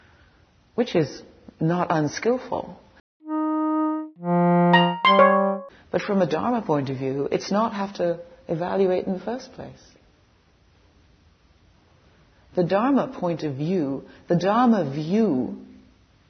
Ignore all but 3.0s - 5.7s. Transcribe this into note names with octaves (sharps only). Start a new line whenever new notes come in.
D#4
F3
A#5
G3 C6
C#5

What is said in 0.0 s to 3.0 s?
which is not unskillful,